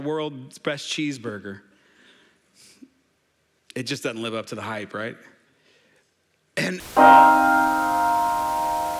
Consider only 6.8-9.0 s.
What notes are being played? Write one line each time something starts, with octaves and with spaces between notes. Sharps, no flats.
C4 D#4 D#5 F5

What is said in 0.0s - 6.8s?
world's best cheeseburger, it just doesn't live up to the hype, right? And